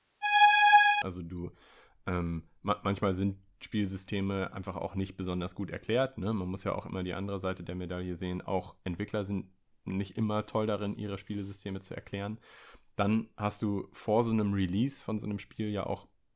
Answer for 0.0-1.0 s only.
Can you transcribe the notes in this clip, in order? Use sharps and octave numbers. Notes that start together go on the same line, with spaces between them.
G#5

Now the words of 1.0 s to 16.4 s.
Also du, ähm, ma manchmal sind Spielsysteme einfach auch nicht besonders gut erklärt. Ne? Man muss ja auch immer die andere Seite der Medaille sehen. Auch Entwickler sind nicht immer toll darin, ihre Spielesysteme zu erklären. Dann hast du vor so einem Release von so einem Spiel ja auch